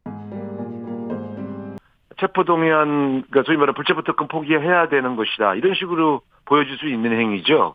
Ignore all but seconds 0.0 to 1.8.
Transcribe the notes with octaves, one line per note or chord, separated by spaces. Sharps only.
G#2 G#4
G3 A#3
A#2
G3 A#3
G#2 C5
G3 C4